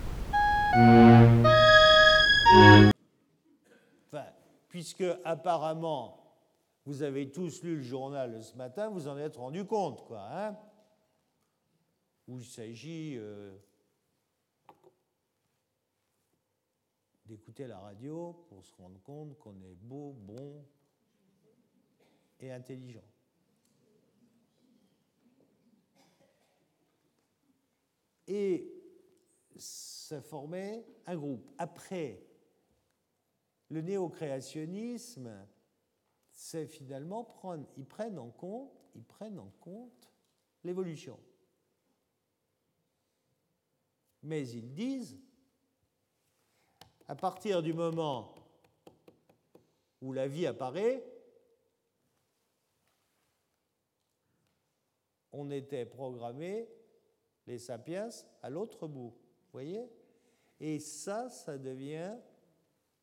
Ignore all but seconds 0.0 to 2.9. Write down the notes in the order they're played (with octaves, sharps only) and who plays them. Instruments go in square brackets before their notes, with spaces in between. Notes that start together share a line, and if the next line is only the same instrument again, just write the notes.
[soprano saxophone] G#5
[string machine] A#2 [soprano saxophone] F#5
[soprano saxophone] D#5 [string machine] G#6
[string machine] G#2 F#4 G#6 [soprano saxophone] A#5